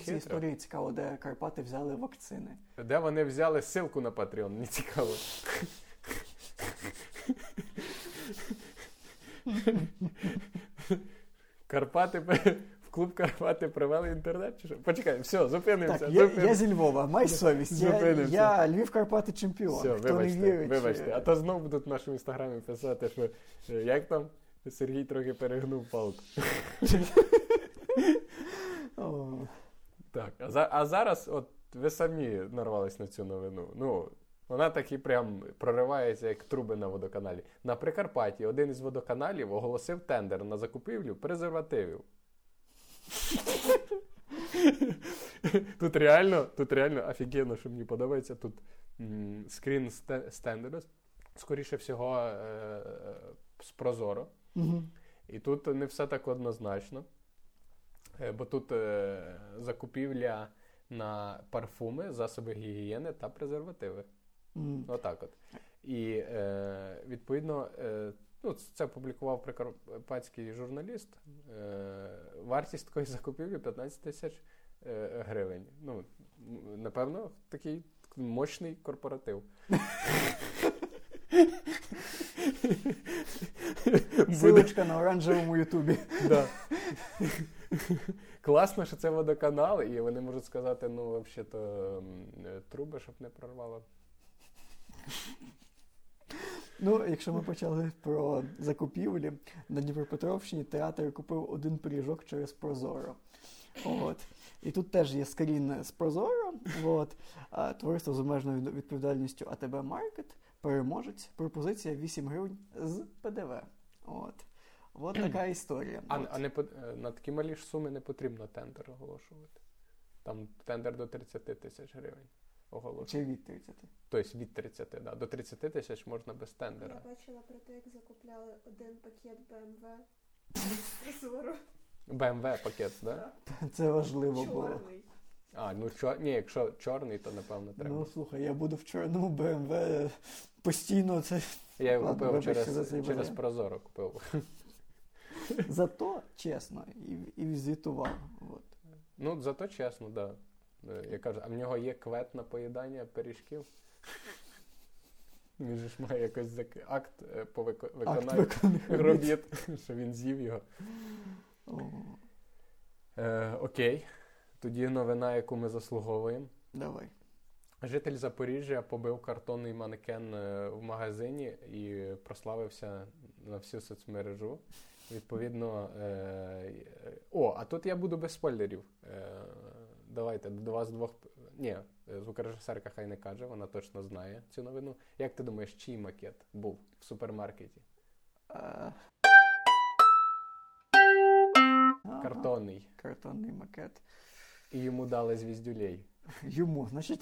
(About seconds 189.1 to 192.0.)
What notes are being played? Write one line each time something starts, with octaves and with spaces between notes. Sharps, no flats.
G5
B5
E6
G4
C4